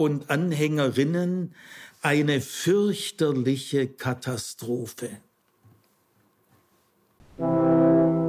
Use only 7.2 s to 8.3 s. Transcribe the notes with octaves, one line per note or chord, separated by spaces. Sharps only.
C3 E3